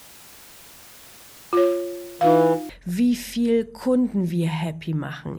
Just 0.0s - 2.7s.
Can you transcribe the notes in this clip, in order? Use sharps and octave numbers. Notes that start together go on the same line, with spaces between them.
F4 C#5
E3 D#4 F4 F5